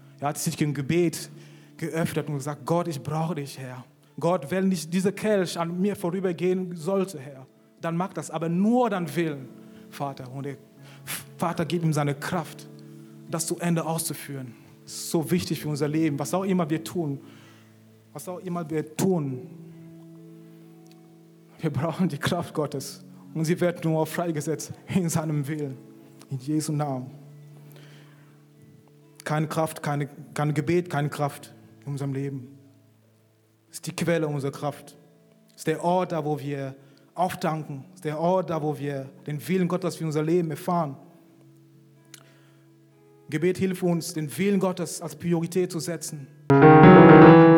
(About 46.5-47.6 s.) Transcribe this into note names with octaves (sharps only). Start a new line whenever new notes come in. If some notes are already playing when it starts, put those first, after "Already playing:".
Already playing: C#3
D#3
F#3
E3
D#3
E3